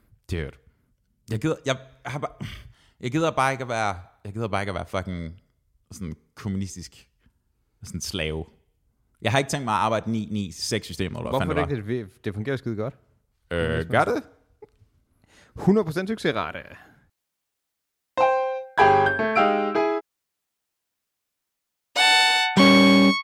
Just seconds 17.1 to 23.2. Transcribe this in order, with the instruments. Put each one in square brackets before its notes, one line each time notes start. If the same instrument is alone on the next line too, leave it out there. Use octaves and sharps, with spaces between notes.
[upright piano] C5 G5
G1 G4 G#4 G5 B5 G#6
G6
A3
G#3 D#4 G4 F5 E6 D7
E4 G#4 G#5
[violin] F#5 A5
[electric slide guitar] G3 C#4 [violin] C#6